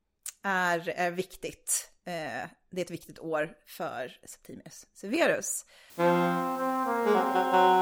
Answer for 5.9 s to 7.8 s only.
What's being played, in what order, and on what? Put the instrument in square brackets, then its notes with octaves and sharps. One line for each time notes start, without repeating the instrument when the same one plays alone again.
[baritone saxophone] F3 [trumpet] C4
[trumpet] C4
A#3
[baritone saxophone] G#3
[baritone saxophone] F#3 [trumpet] C4
[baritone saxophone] F#3
F#3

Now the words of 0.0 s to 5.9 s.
är, är viktigt. Eh, det är ett viktigt år för Septimius Severus.